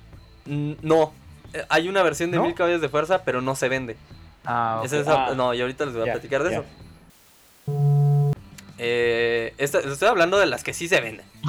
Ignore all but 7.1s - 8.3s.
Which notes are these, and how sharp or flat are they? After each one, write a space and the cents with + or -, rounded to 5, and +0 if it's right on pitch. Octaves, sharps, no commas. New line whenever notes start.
D3 -40